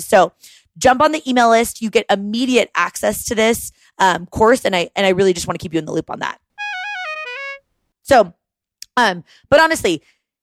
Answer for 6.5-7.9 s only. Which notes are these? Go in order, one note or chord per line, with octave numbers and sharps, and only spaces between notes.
G#5
F#5
G#5
F#5
D#5
D#5
B4
C#5